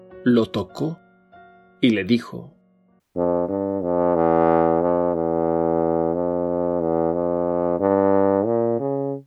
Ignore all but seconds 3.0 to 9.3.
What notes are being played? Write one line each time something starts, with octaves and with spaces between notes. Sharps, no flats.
F2
G2
F2
E2
F2
E2
F2
E2
F2
G2
A#2
C#3